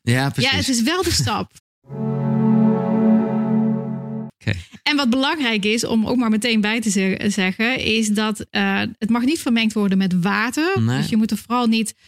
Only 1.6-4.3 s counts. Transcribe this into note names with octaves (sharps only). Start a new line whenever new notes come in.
C#3 F#3 A3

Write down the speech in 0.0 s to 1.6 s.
Ja, precies. Ja, het is wel de stap.